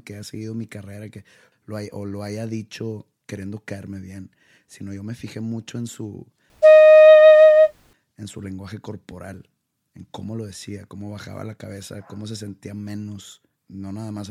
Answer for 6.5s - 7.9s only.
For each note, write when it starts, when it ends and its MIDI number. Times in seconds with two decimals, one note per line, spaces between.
6.62 7.64 75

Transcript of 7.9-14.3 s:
en su lenguaje corporal, en cómo lo decía, cómo bajaba la cabeza, cómo se sentía menos, no nada más